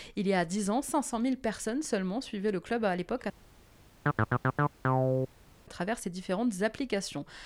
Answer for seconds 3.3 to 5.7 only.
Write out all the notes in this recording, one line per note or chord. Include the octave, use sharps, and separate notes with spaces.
D3
A2
B2
C3
D3
C3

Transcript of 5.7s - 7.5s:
travers ces différentes applications.